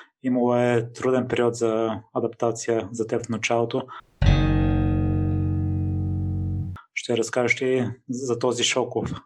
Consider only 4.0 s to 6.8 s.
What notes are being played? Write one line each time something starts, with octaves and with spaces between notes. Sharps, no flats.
F#1 D#3